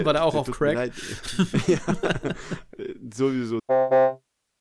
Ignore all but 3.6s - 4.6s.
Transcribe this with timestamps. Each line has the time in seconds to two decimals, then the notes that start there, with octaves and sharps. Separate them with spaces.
3.69 C3
3.91 C3